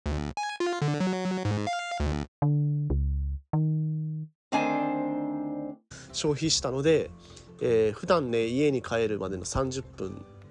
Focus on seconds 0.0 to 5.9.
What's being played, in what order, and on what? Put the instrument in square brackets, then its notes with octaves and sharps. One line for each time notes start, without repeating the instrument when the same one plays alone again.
[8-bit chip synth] D2
G#5
F4
D3
F#3
G#2
F5
D2
[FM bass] D3
C#2
D#3
[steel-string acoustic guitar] D2 D#3 C4 D4 C5 G#5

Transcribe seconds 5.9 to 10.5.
消費したので、えー、普段ね家に帰るまでの30分